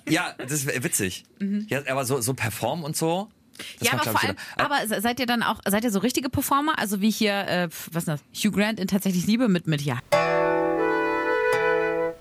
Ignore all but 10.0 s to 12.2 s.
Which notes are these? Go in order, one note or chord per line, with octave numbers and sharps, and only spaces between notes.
E3 D4 F#4
A4 B4
E3